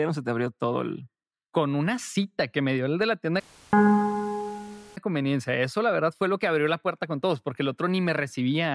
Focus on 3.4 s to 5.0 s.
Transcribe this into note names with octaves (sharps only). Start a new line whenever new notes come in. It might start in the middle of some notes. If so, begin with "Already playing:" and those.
G#3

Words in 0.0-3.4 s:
dieron, se te abrió todo el. Con una cita que me dio el de la tienda